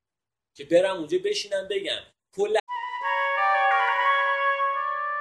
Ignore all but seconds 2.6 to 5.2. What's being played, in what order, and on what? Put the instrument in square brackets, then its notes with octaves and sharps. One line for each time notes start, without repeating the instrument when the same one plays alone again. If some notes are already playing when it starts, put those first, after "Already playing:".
[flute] B5
A#5
B5
[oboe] C#5 [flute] A#5
[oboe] D5 [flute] G5
[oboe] C#5
[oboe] A#4 [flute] C#6
[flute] B5
[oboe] C#5 [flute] A#5
[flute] B5
C#6
C#6
[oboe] D5